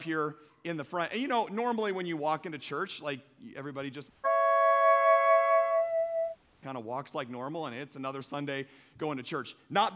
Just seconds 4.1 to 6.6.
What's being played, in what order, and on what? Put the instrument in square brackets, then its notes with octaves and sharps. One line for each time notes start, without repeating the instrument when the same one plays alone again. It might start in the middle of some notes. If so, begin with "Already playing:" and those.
[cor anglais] C#5 [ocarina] E5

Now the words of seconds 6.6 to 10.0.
kind of walks like normal, and it's another Sunday going to church. Not